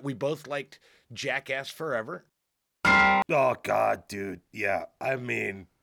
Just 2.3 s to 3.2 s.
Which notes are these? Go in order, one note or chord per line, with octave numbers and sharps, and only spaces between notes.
G3 C4 A#4 F6 C7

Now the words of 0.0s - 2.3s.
We both liked Jackass Forever.